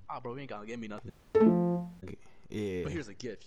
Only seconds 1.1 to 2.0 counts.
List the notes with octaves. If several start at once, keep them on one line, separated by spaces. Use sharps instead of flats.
A4
A3
F3